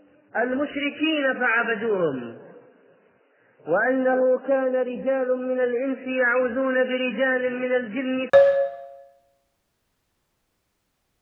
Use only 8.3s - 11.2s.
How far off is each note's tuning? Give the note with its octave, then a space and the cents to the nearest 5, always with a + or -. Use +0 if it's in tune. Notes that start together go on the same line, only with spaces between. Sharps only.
C#5 +0 F5 -25